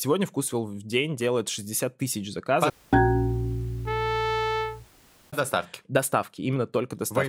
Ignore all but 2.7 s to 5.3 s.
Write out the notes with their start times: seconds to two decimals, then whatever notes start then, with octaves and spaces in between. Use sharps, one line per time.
2.93 A#1 C#4 F#4 A#5 G#6
3.88 A4